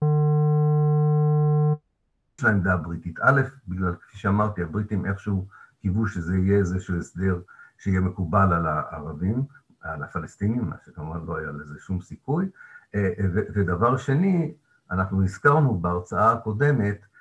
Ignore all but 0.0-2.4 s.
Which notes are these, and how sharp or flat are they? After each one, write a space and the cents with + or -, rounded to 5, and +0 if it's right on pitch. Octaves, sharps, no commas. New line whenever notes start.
D3 +40